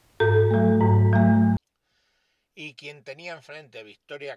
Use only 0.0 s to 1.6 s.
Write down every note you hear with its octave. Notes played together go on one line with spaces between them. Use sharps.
G#2 A4
F#3 A3
G#2
F#3 A3